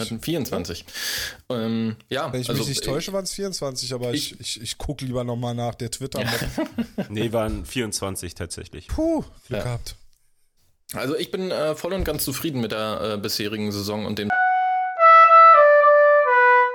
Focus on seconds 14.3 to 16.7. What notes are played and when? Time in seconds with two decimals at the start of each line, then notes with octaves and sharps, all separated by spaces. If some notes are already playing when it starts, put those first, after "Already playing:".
Already playing: F#5
14.99 E5
15.26 E5
15.55 D5
15.82 D5
16.26 B4